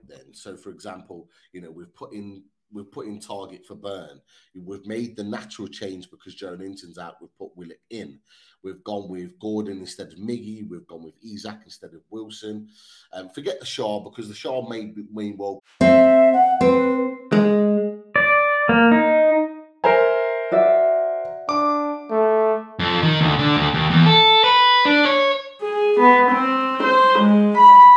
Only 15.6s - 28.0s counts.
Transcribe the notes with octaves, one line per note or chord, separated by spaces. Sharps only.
C4 E5
F#5
C4 B4
G#3
D5
A#3
D#4
A#4 C5 E5 G#5 A#5
F#4 D5 E5
D4 D6
A3
F2
D#3
D2
D3
D2
D#2
E2
A4
B4
D4
C#5
G#4
B3
C4
C5
G#3
B5